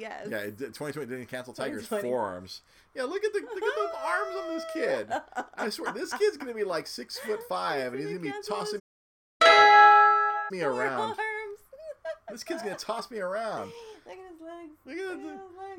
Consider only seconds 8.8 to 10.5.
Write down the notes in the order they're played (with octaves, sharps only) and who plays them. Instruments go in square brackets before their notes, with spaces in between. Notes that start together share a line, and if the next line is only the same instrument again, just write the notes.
[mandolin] G#4 E5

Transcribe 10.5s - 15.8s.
me around. This kid's gonna toss me around. Look at his legs. Look at the, his legs.